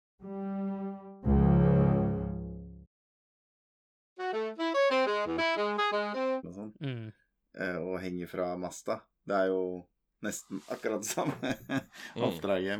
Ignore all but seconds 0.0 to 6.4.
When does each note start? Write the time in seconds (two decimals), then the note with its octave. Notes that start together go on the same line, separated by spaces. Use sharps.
0.23 G3
1.26 C#2 G#2 C#3 F3
4.19 F#4
4.33 A3
4.59 E4
4.75 C#5
4.90 C4
5.06 G#3
5.27 E2
5.38 E4
5.56 G#3
5.78 G#4
5.92 G#3
6.14 C4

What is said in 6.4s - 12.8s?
noe sånt, Mm. eh, og henger fra masta. Det er jo nesten akkurat det samme oppdraget.